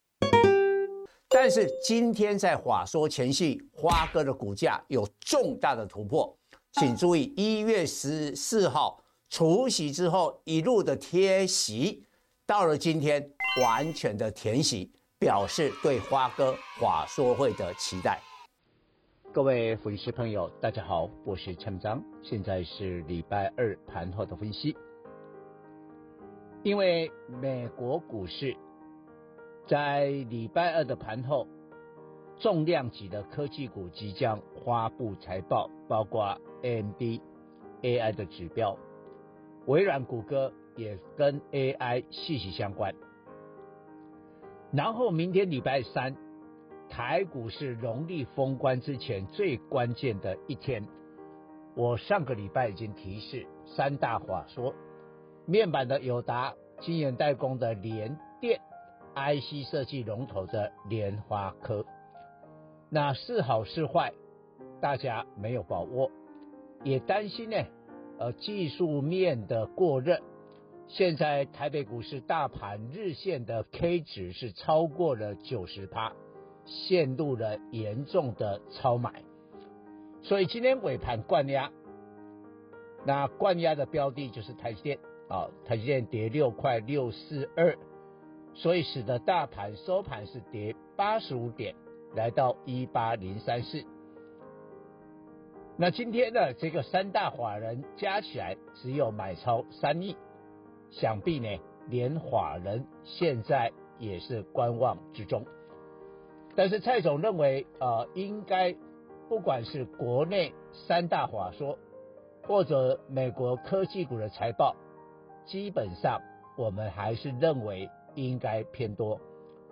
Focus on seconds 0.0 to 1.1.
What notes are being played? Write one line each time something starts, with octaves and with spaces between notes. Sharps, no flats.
C#5
A#4
G4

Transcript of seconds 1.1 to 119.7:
但是今天在法说前夕，花哥的股价有重大的突破，请注意一月十四号除息之后一路的贴息，到了今天完全的填息，表示对花哥法说会的期待。各位粉丝朋友，大家好，我是陈章，现在是礼拜二盘后的分析。因为美国股市在礼拜二的盘后，重量级的科技股即将发布财报，包括 AMD AI 的指标，微软、谷歌也跟 AI 息息相关。然后明天礼拜三。台股是农历封关之前最关键的一天。我上个礼拜已经提示三大法说，面板的友达、晶圆代工的联电、IC 设计龙头的联发科。那是好是坏，大家没有把握，也担心呢。呃，技术面的过热，现在台北股市大盘日线的 K 值是超过了九十趴。陷入了严重的超买，所以今天尾盘灌压，那灌压的标的就是台积电啊，台积电跌六块六四二，所以使得大盘收盘是跌八十五点，来到一八零三四。那今天的这个三大法人加起来只有买超三亿，想必呢，连法人现在也是观望之中。但是蔡总认为，呃，应该不管是国内三大法说，或者美国科技股的财报，基本上我们还是认为应该偏多。